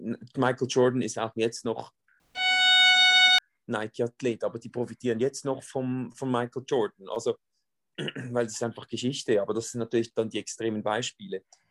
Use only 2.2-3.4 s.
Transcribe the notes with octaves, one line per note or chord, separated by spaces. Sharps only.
F#5